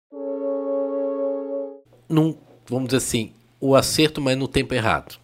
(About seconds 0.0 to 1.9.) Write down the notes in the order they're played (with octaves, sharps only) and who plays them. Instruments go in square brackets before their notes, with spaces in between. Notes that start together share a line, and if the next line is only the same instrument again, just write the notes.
[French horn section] C#4 G#4 A4 C#5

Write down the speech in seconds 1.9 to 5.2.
num, vamos dizer assim, o acerto, mas no tempo errado.